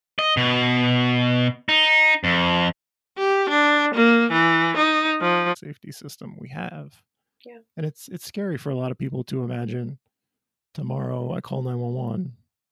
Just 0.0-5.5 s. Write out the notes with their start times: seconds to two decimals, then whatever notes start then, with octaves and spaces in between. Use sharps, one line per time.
0.19 D#5
0.37 B2
1.69 D#4
2.24 F2
3.18 G4
3.50 D4
3.95 A#3
4.32 E3
4.77 D#4
5.21 F3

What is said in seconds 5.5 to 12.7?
safety system we have. Yeah. And it's it's scary for a lot of people to imagine tomorrow I call 911